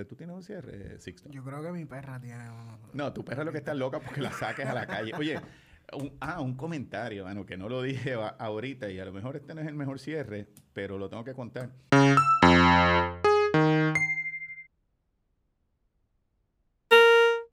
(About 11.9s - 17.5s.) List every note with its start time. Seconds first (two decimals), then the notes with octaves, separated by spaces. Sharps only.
11.92 C#3
12.17 E6
12.42 F2
13.24 G#4
13.54 D#3
13.95 C7
16.92 A#4